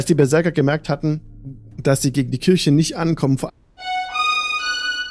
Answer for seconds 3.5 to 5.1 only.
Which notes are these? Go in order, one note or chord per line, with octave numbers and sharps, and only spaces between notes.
F#5
D#6
F#6